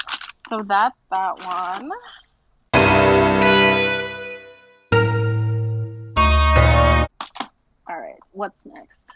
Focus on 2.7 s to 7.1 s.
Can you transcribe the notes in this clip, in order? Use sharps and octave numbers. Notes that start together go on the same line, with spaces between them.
C2 G2 D#7
B4
A2 A#4
D2 D#4 C#6
D#2 A#2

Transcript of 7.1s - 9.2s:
All right, what's next?